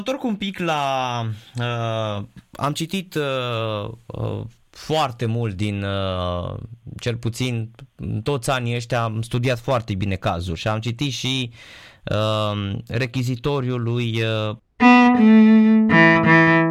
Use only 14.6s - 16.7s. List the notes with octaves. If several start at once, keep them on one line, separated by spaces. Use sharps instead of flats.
B3
A3
E3
E3